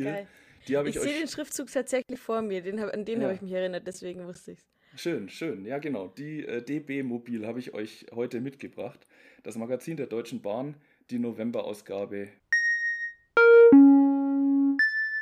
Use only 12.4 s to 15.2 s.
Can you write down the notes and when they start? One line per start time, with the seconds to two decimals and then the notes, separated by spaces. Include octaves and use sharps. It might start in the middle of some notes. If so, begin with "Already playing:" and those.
12.52 A#6
13.37 A#4
13.72 C#4
14.79 A6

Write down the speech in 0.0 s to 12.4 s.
Geil. Die habe Ich, ich, sehe den. Schriftzug tatsächlich vor mir. Den hab, an den Ja. habe ich mich erinnert, deswegen wusste ich's. Schön, schön. Ja, genau. Die äh, DB Mobil habe ich euch heute mitgebracht. Das Magazin der Deutschen Bahn, die Novemberausgabe